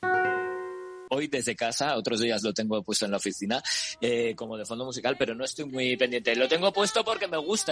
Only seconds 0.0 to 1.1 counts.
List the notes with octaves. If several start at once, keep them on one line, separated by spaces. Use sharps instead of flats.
F#4
A#4
C5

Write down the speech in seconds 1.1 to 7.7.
hoy desde casa, otros días lo tengo puesto en la oficina, eh, como de fondo musical, pero no estoy muy pendiente. Lo tengo puesto porque me gusta